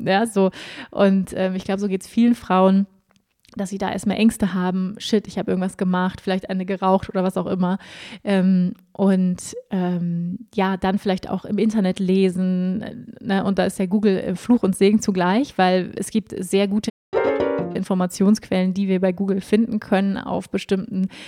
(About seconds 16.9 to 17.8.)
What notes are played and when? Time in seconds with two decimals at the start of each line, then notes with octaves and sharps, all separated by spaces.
17.13 G4 A4 A#4 C5
17.24 C#4 G#4 A4 C5 C#5
17.40 C#4 G4 A#4 B4 C#5 D5
17.59 F3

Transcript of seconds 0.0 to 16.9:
Ja, so. Und ähm, ich glaube, so geht es vielen Frauen dass sie da erstmal Ängste haben, shit, ich habe irgendwas gemacht, vielleicht eine geraucht oder was auch immer. Ähm, und ähm, ja, dann vielleicht auch im Internet lesen. Ne? Und da ist ja Google äh, Fluch und Segen zugleich, weil es gibt sehr gute